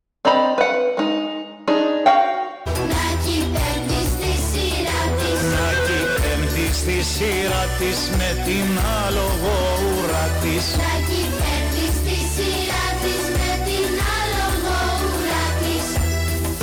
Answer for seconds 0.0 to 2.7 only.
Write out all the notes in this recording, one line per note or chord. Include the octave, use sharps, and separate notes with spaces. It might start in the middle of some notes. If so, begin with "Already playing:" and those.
C4 D5 D#5 A#5 B5
B4 F#5
G#3 D#4
D4 D#4 G#4
F#4 F5 G5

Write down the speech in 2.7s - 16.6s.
να κυπέμπτη στη σειρά της. Να κυπέμπτη στη σειρά της με την άλογο ουρά της. Να κυπέμπτη στη